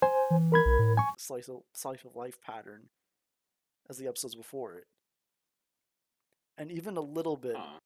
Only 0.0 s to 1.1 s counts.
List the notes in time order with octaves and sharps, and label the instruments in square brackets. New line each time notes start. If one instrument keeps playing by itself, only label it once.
[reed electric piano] C5 G#5
[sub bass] E3
[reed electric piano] A#4 B5 G#6
[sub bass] B1
A2
[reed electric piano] G#5 C#6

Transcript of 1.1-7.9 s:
slice of slice of life pattern as the episodes before it and even a little bit Huh.